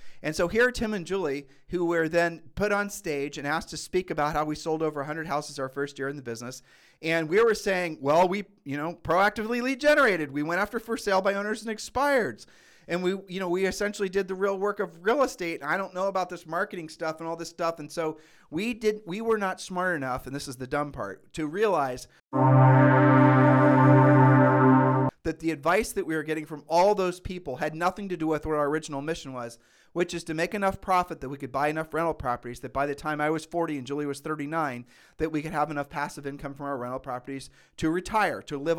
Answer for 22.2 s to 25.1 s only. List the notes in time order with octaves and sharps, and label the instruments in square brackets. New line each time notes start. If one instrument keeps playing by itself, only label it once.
[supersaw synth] C3 [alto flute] D4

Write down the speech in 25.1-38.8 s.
that the advice that we were getting from all those people had nothing to do with what our original mission was which is to make enough profit that we could buy enough rental properties that by the time i was 40 and julie was 39 that we could have enough passive income from our rental properties to retire to live